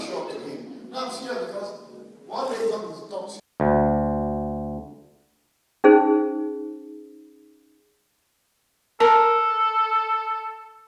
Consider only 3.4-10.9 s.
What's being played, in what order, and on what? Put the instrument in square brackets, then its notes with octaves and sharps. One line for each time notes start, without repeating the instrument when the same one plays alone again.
[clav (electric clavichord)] D2
[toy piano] C#4 D#4 G#4 C5
[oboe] A4 [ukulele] A#4 [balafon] A5